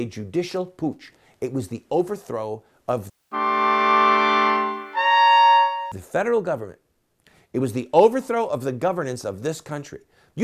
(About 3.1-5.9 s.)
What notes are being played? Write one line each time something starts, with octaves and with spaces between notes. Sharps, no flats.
A3 D4 G4 C6 D6
C#5 A5 A#5